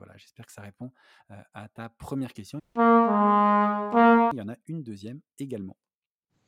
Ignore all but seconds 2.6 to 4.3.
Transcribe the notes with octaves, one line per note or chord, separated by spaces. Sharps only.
A#3
G#3
A#3